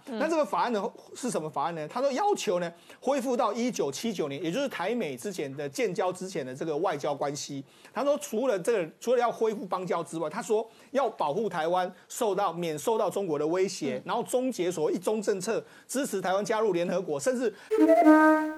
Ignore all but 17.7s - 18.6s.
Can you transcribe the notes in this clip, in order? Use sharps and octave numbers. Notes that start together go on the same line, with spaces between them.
A4
D#4
E5
F5
D#4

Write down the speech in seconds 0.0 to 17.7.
那这个法案呢是什么法案呢？他说要求呢恢复到一九七九年，也就是台美之前的建交之前的这个外交关系。他说除了这个除了要恢复邦交之外，他说要保护台湾受到免受到中国的威胁，然后终结所谓一中政策，支持台湾加入联合国，甚至